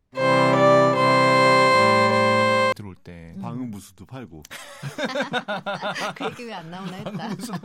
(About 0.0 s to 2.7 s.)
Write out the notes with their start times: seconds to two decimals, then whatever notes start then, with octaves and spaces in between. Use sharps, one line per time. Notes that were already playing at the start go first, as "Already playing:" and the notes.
0.17 C3 E3 G3 C5
0.57 D5
0.96 C3 E3 G3 C5
1.75 A2 G3
2.14 C5